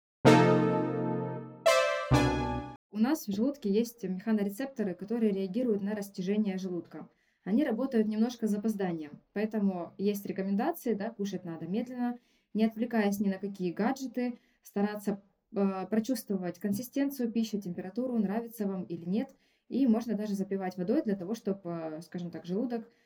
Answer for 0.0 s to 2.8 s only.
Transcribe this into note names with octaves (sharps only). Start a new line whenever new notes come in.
C3 F3 A#3 D#4 A4
C5 D5 E5
C2 B2 D4 G#5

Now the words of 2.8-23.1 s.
У нас в желудке есть механорецепторы, которые реагируют на растяжение желудка. Они работают немножко с запозданием, поэтому есть рекомендации, да, кушать надо медленно, не отвлекаясь ни на какие гаджеты, стараться прочувствовать консистенцию пищи, температуру, нравится вам или нет. И можно даже запивать водой для того, чтобы, э, скажем так, желудок